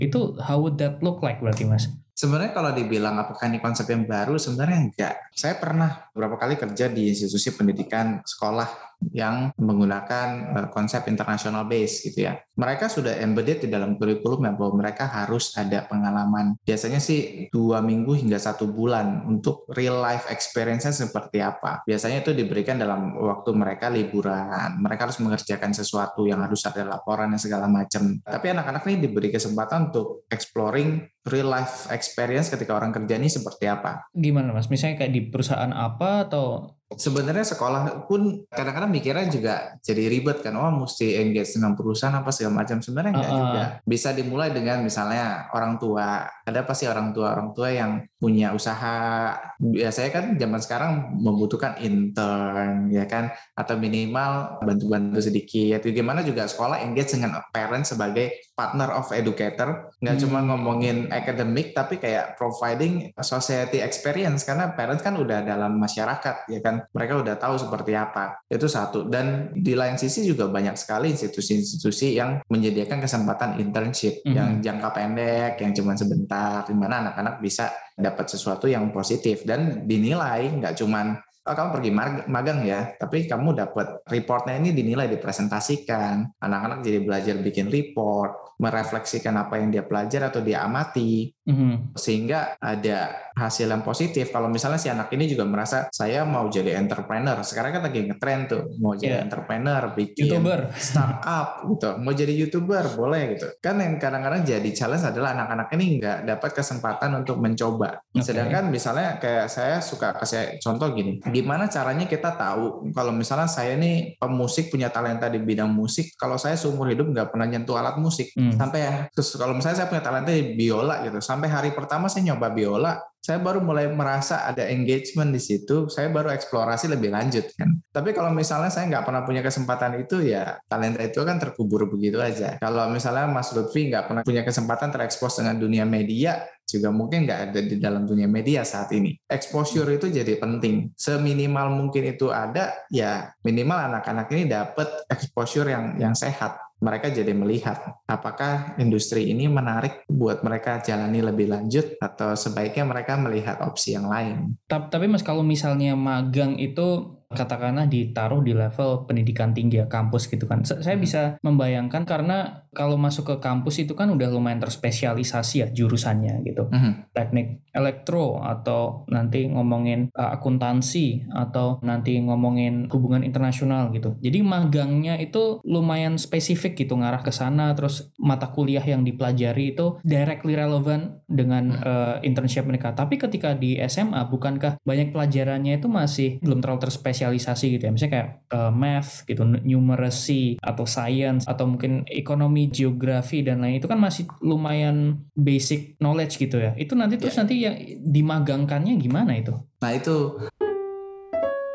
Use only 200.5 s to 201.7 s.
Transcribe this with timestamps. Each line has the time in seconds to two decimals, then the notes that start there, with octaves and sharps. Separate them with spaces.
200.61 G#4
200.66 G4
201.33 E5
201.43 C#5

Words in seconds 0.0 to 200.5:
Itu how would that look like berarti Mas? Sebenarnya kalau dibilang apakah ini konsep yang baru, sebenarnya enggak. Saya pernah beberapa kali kerja di institusi pendidikan sekolah yang menggunakan uh, konsep international base gitu ya. Mereka sudah embedded di dalam kurikulum ya bahwa mereka harus ada pengalaman. Biasanya sih dua minggu hingga satu bulan untuk real life experience seperti apa. Biasanya itu diberikan dalam waktu mereka liburan. Mereka harus mengerjakan sesuatu yang harus ada laporan dan segala macam. Tapi anak-anak ini diberi kesempatan untuk exploring real life experience ketika orang kerja ini seperti apa. Gimana mas? Misalnya kayak di perusahaan apa atau Sebenarnya sekolah pun kadang-kadang mikirnya juga jadi ribet kan, oh mesti engage dengan perusahaan apa segala macam. Sebenarnya enggak uh, juga. Bisa dimulai dengan misalnya orang tua. Ada pasti orang tua orang tua yang punya usaha. Biasanya kan zaman sekarang membutuhkan intern ya kan, atau minimal bantu-bantu sedikit. Gimana juga sekolah engage dengan parent sebagai partner of educator. Nggak hmm. cuma ngomongin akademik, tapi kayak providing society experience karena parents kan udah dalam masyarakat ya kan mereka udah tahu seperti apa. Itu satu. Dan di lain sisi juga banyak sekali institusi-institusi yang menyediakan kesempatan internship mm -hmm. yang jangka pendek, yang cuma sebentar, di mana anak-anak bisa dapat sesuatu yang positif dan dinilai nggak cuma oh, kamu pergi magang ya, tapi kamu dapat reportnya ini dinilai, dipresentasikan. Anak-anak jadi belajar bikin report, merefleksikan apa yang dia pelajari atau dia amati. Mm-hmm. Sehingga ada hasil yang positif. Kalau misalnya si anak ini juga merasa saya mau jadi entrepreneur. Sekarang kan lagi ngetrend tuh, mau jadi yeah. entrepreneur, bikin YouTuber. startup gitu. Mau jadi YouTuber boleh gitu. Kan yang kadang-kadang jadi challenge adalah anak-anak ini nggak dapat kesempatan untuk mencoba. Okay. Sedangkan misalnya kayak saya suka kasih contoh gini. Gimana caranya kita tahu kalau misalnya saya ini pemusik punya talenta di bidang musik, kalau saya seumur hidup nggak pernah nyentuh alat musik. Hmm. Sampai ya, terus kalau misalnya saya punya talenta di biola gitu, sampai hari pertama saya nyoba biola saya baru mulai merasa ada engagement di situ saya baru eksplorasi lebih lanjut kan. Tapi kalau misalnya saya nggak pernah punya kesempatan itu ya talenta itu kan terkubur begitu aja. Kalau misalnya Mas Lutfi nggak pernah punya kesempatan terekspos dengan dunia media juga mungkin nggak ada di dalam dunia media saat ini. Exposure itu jadi penting. Seminimal mungkin itu ada ya minimal anak-anak ini dapat exposure yang yang sehat mereka jadi melihat apakah industri ini menarik buat mereka jalani lebih lanjut atau sebaiknya mereka melihat opsi yang lain. Tapi mas kalau misalnya magang itu katakanlah ditaruh di level pendidikan tinggi ya kampus gitu kan. Saya hmm. bisa membayangkan karena kalau masuk ke kampus itu kan udah lumayan terspesialisasi ya jurusannya gitu. Hmm. teknik elektro atau nanti ngomongin uh, akuntansi atau nanti ngomongin hubungan internasional gitu. Jadi magangnya itu lumayan spesifik gitu ngarah ke sana. Terus mata kuliah yang dipelajari itu directly relevant dengan uh, internship mereka. Tapi ketika di SMA bukankah banyak pelajarannya itu masih belum terlalu terspesialisasi spesialisasi gitu ya misalnya kayak uh, math gitu numeracy atau science atau mungkin ekonomi geografi dan lain itu kan masih lumayan basic knowledge gitu ya itu nanti terus yeah. nanti yang dimagangkannya gimana itu Nah itu